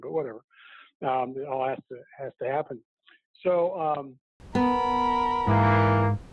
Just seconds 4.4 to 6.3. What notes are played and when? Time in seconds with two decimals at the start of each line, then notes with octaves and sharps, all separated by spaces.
4.55 B3 A#4 B5
5.47 G#2 E3 A#3